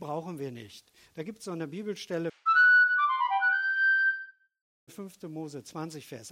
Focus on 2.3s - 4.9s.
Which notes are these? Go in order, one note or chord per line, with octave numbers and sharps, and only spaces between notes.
E6
F#6
F#6
D6
C6
B5
G5
F#6
G6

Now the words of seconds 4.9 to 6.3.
5. Mose 20, Vers